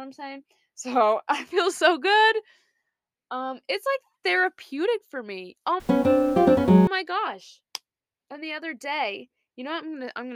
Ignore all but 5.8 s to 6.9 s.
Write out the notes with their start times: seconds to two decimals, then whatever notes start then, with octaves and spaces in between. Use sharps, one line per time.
5.89 B3 C#4
6.05 C4 D4
6.36 F4 G4
6.47 C4 D4
6.57 B3 C#4
6.68 F#3 G#3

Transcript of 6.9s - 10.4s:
my gosh. And the other day, you know what? I'm to I'm